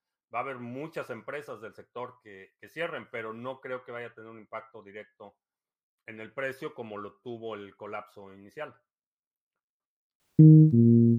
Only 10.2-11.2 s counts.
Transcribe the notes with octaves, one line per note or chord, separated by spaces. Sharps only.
D#3
A#2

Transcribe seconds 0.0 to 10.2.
Va a haber muchas empresas del sector que, cierren, pero no creo que vaya a tener un impacto directo en el precio como lo tuvo el colapso inicial.